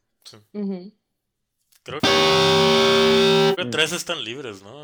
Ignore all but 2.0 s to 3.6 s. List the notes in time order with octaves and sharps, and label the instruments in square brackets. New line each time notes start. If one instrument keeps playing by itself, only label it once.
[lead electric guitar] G4 C#5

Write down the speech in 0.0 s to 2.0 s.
sí. Creo